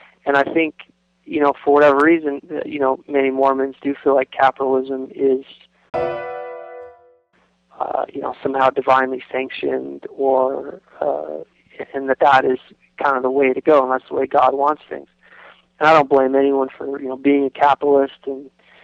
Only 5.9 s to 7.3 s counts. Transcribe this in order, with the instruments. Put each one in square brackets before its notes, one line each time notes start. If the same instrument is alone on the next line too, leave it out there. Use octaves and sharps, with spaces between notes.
[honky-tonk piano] F4 B4 D5 E5 F#5